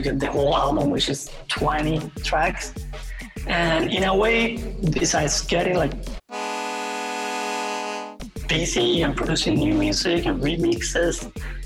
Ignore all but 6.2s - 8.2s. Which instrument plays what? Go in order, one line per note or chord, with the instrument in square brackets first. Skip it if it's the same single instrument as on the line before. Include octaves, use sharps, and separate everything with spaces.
[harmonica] G#3 B3 D4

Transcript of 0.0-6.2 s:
You get the whole album, which is 20 tracks. And in a way, besides getting like